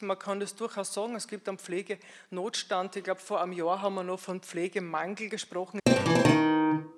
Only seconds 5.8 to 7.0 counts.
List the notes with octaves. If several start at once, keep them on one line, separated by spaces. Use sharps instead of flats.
C4
G2
E3
C4
D#3